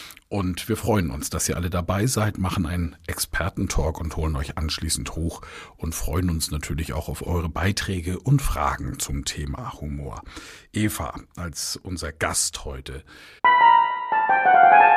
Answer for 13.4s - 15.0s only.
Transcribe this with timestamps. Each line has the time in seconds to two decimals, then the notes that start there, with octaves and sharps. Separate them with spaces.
13.45 B5
13.61 A#5
14.12 A5
14.29 G5
14.46 F#5
14.54 F5
14.63 G5
14.72 G#5
14.80 A5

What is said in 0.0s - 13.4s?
Und wir freuen uns, dass ihr alle dabei seid, machen einen Expertentalk und holen euch anschließend hoch und freuen uns natürlich auch auf eure Beiträge und Fragen zum Thema Humor. Eva, als unser Gast heute.